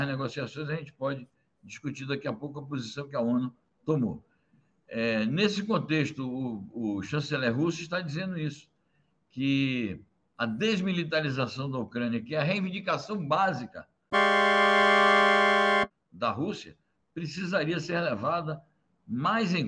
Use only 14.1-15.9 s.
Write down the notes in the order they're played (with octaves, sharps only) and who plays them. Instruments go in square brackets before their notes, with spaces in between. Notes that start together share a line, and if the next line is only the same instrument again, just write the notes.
[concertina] G#3 G4 D5 F5 C6 C#6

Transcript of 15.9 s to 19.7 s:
da Rússia, precisaria ser levada mais em